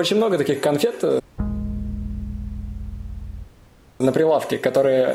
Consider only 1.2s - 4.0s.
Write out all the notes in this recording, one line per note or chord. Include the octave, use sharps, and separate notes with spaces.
E1 A#1 G#3